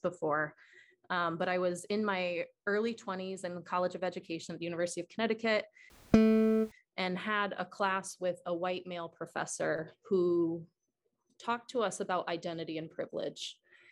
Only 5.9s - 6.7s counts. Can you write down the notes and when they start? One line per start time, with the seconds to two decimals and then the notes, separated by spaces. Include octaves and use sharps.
6.14 A3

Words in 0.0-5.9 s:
before. Um, but I was in my early 20s in the College of Education at the University of Connecticut